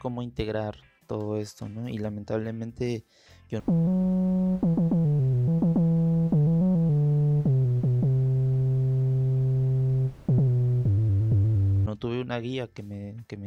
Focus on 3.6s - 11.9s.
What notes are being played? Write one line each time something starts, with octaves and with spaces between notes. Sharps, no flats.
E3
F#3
E3
E3
E3
D3
C3
B2
E3
E3
E3
D3
E3
F#3
E3
D3
C3
B2
B2
C3
B2
C3
B2
G2
A2
G2
A2
G2
A2
G2